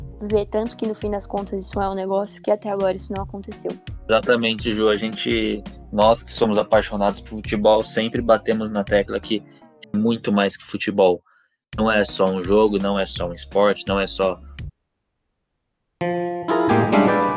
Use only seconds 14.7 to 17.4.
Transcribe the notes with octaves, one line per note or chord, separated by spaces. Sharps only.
F3
E4 F4 G#4 A#4
A2 G#3 A#3 G4 G5 G#5
G3 G#3 C#4 D4 E5 F5
B4 D5 G5